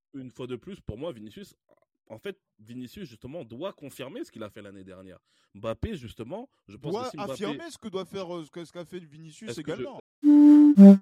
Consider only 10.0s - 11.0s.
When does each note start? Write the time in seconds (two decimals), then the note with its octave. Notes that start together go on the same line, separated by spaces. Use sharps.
10.24 D4
10.76 G3